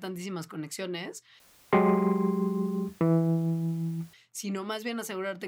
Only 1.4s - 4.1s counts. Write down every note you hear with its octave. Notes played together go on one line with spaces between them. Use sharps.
F#3 G#3 G4 C6
E3